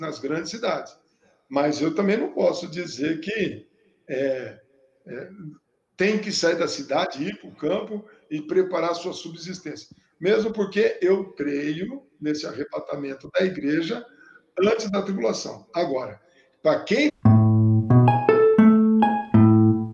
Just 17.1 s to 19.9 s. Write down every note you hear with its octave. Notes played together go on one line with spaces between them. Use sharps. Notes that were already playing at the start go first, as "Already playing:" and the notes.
A2
B2
G#5
A4
A3
G#5
A2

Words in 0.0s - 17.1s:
nas grandes cidades. Mas eu também não posso dizer que é, é, tem que sair da cidade, ir para o campo e preparar sua subsistência. Mesmo porque eu creio nesse arrebatamento da igreja antes da tribulação. Agora, para quem